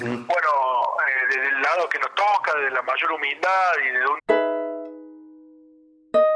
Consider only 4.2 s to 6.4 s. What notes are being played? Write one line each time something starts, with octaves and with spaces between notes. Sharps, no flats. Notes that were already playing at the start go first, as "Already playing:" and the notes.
D#4 G#4 B4 E5
D#5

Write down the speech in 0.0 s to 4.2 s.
Bueno, eh, desde el lado que nos toca, de la mayor humildad y de un